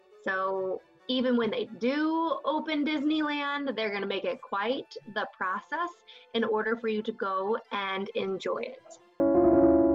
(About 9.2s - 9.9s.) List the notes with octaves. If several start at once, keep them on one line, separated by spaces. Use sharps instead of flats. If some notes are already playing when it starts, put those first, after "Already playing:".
Already playing: C#4 E4
F4
E4
C#4
E4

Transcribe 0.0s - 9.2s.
So even when they do open Disneyland, they're going to make it quite the process in order for you to go and enjoy it.